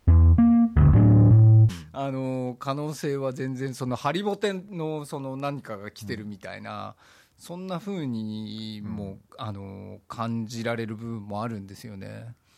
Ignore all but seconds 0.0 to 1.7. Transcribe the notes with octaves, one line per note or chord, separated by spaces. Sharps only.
E2
A#3
F#1 D2
A1 A2 F#3 D4
A2